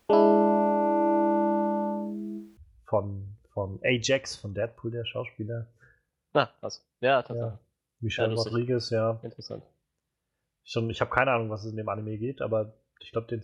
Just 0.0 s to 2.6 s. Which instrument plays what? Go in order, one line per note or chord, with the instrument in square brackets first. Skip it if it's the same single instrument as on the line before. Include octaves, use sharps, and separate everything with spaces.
[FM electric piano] G#3 E4 [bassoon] D4